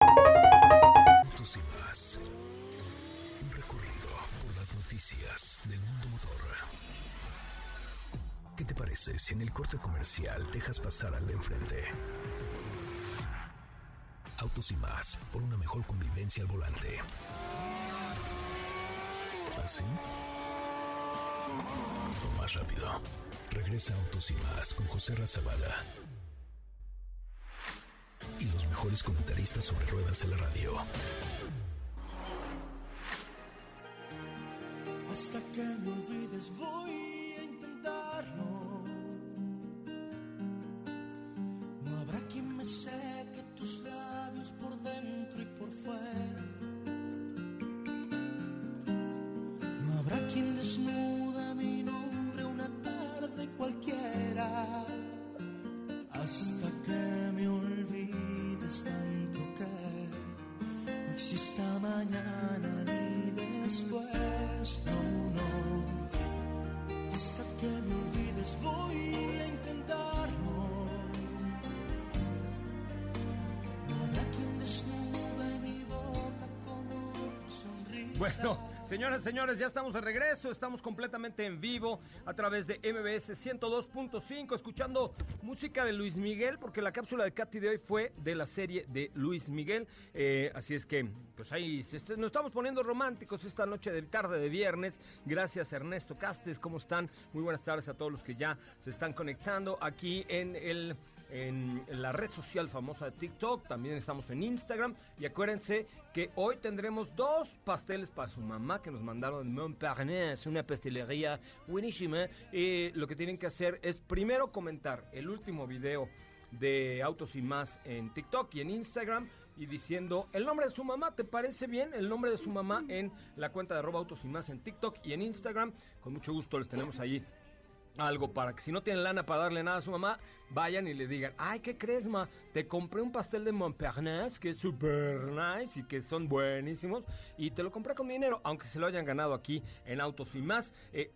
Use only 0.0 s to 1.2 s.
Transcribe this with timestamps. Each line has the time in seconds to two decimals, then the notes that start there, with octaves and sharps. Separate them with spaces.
0.01 G#5
0.08 A#5
0.17 C#5
0.25 D#5
0.35 F5
0.43 F#5
0.52 G#5
0.62 G#5
0.70 D#5
0.83 A#5
0.95 G#5
1.07 F#5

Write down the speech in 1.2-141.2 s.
autos y más. Un recorrido por las noticias del mundo motor. ¿Qué te parece si en el corte comercial dejas pasar al de enfrente? Autos y más, por una mejor convivencia al volante. ¿Así? O más rápido. Regresa Autos y más con José Razabala. Y los mejores comentaristas sobre ruedas de la radio. Mañana ni después, no, no. Hasta que me olvides voy a intentarlo. No habrá quien desnude mi boca como tu sonrisa. Bueno, señoras y señores, ya estamos de regreso, estamos completamente en vivo a través de MBS 102.5, escuchando música de Luis Miguel, porque la cápsula de Katy de hoy fue de la serie de Luis Miguel. Eh, así es que, pues ahí se- nos estamos poniendo románticos esta noche de tarde de viernes. Gracias, Ernesto Castes, ¿cómo están? Muy buenas tardes a todos los que ya se están conectando aquí en el en la red social famosa de TikTok, también estamos en Instagram y acuérdense que hoy tendremos dos pasteles para su mamá que nos mandaron de Montparnasse, una pastelería buenísima. Y lo que tienen que hacer es primero comentar el último video de Autos y Más en TikTok y en Instagram y diciendo el nombre de su mamá, ¿te parece bien? El nombre de su mamá en la cuenta de arroba Autos y Más en TikTok y en Instagram. Con mucho gusto les tenemos ahí algo para que si no tienen lana para darle nada a su mamá, vayan y le digan, ay, ¿qué crees, ma? Te compré un pastel de Montparnasse que es súper nice y que son buenísimos y te lo compré con dinero, aunque se lo hayan ganado aquí en Autos y más. Eh,